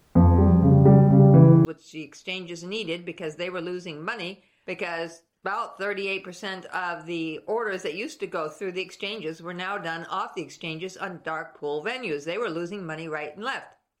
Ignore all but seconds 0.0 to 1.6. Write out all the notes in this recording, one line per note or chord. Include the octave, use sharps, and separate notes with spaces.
F2
G3
C#3
G3
C#3
E3